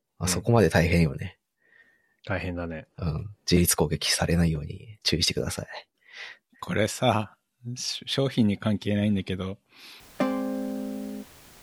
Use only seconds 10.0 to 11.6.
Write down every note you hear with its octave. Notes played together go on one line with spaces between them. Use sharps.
G#3 C4 D5